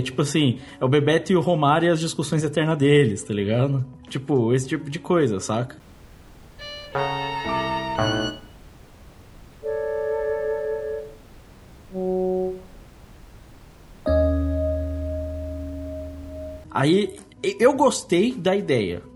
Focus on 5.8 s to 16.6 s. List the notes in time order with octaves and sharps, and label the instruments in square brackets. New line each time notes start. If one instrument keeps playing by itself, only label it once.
[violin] D5
[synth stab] C#3 [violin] A4 A#5 [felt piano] F#5
[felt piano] C2 D6
[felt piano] B1 [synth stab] A2 [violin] F#6
[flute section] A4 C#5 D5
[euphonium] F#3
[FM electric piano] D#2 C#4 D#5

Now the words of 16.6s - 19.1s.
Aí eu gostei da ideia.